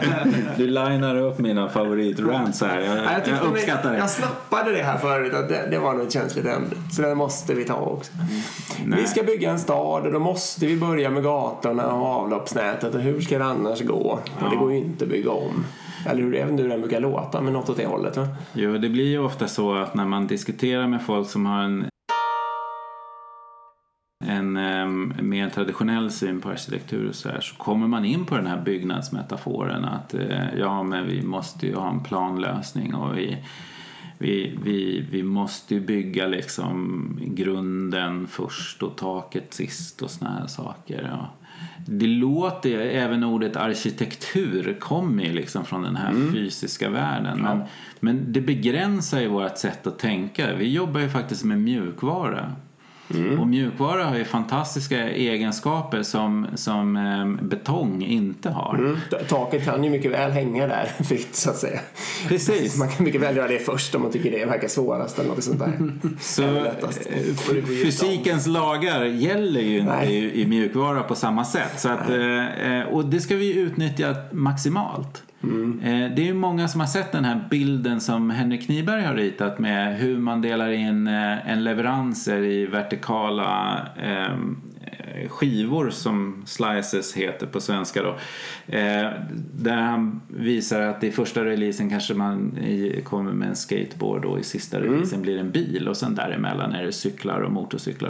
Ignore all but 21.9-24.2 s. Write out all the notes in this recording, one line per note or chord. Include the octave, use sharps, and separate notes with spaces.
A#4 D5 D#5